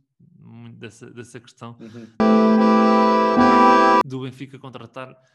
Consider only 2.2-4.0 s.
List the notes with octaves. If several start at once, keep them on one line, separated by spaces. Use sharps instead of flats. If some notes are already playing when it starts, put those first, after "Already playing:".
Already playing: A3 C4 E4 G4 B4
C4 E4 G4 B4
B3 C4 E4 G4 B4